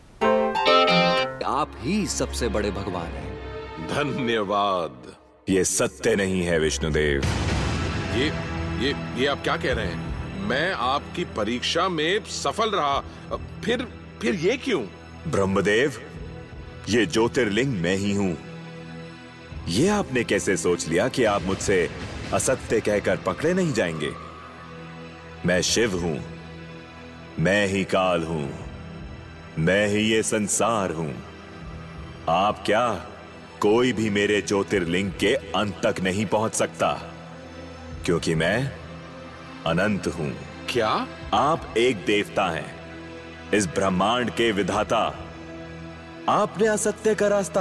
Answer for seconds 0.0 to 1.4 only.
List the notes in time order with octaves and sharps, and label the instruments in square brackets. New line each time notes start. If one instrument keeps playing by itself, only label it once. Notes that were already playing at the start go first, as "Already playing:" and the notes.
[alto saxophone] A3 [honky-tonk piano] G4 C5 [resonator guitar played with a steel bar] A#5
[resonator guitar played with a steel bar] A5 A#5
[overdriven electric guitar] C4 [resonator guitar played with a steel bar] A4 [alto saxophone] D#5
[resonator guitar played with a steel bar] E3 F3 [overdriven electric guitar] C4
[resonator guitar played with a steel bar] C3